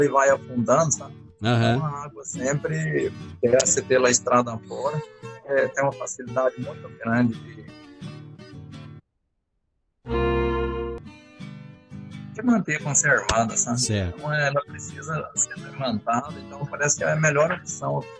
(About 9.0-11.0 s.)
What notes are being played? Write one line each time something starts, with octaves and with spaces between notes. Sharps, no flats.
C2 A#3 F4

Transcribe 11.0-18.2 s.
de manter conservada, sabe? Certo. Então ela precisa ser levantada, então parece que a melhor opção